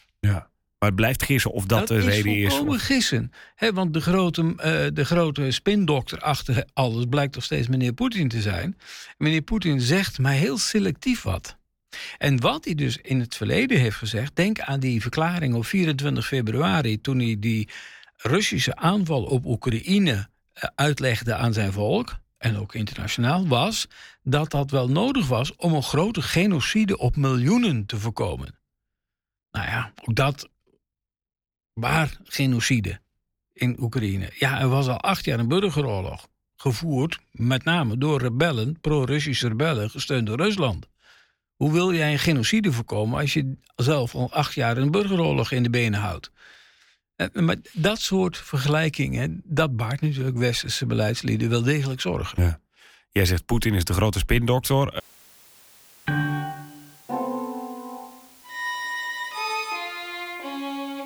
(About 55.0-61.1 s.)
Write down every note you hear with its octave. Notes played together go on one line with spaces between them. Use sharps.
D3 C4 D4 F#4 G5 G6
B3 C4 A4 C5
B5 A#6
A4 D#6
F4
C#4